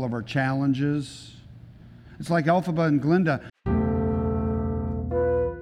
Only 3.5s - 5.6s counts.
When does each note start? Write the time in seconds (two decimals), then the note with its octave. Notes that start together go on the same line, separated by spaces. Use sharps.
3.66 F#1 B1 E2 A3 G4
5.11 F4 B4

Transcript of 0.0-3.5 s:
of our challenges. It's like Elphaba and Glinda